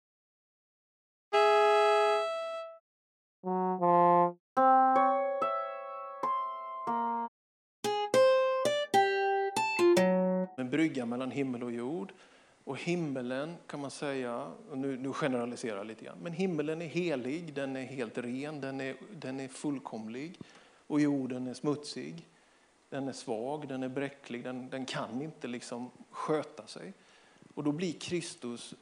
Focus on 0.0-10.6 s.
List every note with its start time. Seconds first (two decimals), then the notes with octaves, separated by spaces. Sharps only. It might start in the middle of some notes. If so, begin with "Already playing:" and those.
1.34 G#4 E5
3.45 F#3
3.80 F3
4.57 C4
4.96 C#5
5.42 E5
6.23 C6
6.87 A#3
7.84 G#4
8.14 C5
8.65 D5
8.94 G4
9.56 A5
9.79 F4
9.97 F#3